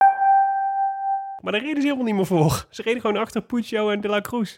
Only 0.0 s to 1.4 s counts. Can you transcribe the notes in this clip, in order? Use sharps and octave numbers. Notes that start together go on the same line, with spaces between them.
G5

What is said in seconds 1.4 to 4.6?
Maar daar reden ze helemaal niet meer voor. Ze reden gewoon achter Puccio en De La Cruz.